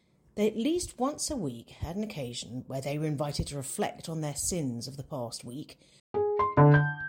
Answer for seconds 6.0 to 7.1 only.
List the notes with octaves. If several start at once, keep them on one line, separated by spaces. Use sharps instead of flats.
G#4
C6
D3
G6